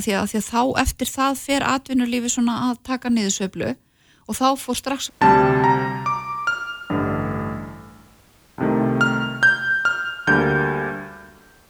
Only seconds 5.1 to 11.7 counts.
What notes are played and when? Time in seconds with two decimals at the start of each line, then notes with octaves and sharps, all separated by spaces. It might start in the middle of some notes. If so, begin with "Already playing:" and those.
5.21 D2 C3 G3 A5
5.64 A#5
6.06 D6
6.47 F6
6.90 A1 G2 D3 A3
8.58 C2 C3 D#3 A3
9.01 F6
9.43 G6
9.85 F6
10.27 D2 D3 G3 A#3 G6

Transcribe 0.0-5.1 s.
að því, að því að þá eftir það fer atvinnulífi svona að taka niður söflu og þá fór strax